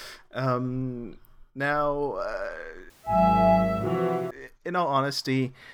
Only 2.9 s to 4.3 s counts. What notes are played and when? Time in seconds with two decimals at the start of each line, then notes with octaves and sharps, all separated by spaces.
3.07 G#1 F#3 E5 G#5
3.82 C3 E3 F3 F#4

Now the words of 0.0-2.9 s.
Um, now, uh,